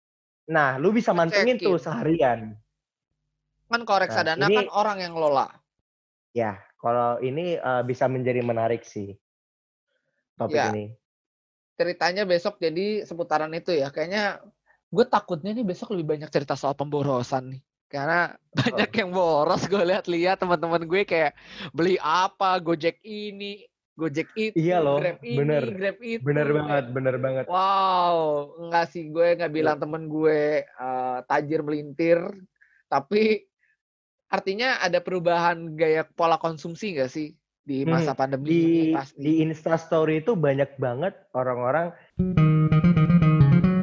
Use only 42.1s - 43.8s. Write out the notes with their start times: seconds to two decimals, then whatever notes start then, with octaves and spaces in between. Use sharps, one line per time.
42.19 F#3
42.37 D#3
42.72 D#3
42.84 F3
42.96 D#3
43.10 F3
43.22 D#3
43.40 C#3
43.52 F3
43.64 F#3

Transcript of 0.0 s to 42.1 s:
Nah, lu bisa mantengin tuh seharian. kan kalau Nah, ini- kan orang yang ngelola. Ya, kalau ini eh, bisa menjadi menarik sih topik Ya. ini. Ceritanya besok jadi seputaran itu ya. Kayaknya gue takutnya nih besok lebih banyak cerita soal pemborosan nih. Karena banyak yang boros gue lihat-lihat teman-teman gue kayak beli apa, Gojek ini, Gojek itu, Iya loh, Grab ini, bener. Grab itu. Bener banget, bener banget. Wow, enggak sih gue nggak bilang temen gue eh, tajir melintir, tapi artinya ada perubahan gaya pola konsumsi nggak sih di Hmm, masa pandemi Di pasti? di Insta Story itu banyak banget orang-orang